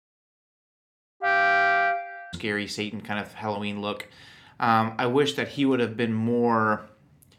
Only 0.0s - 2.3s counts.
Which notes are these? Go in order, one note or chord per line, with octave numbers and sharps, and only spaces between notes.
G4 F5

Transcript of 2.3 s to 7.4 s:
scary Satan kind of Halloween look. Um, I wish that he would have been more,